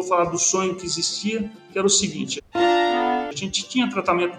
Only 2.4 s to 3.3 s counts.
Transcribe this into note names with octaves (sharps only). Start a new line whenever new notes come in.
D4 F4 F5 A5 A#5
B3 A4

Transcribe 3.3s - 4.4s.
a gente tinha tratamento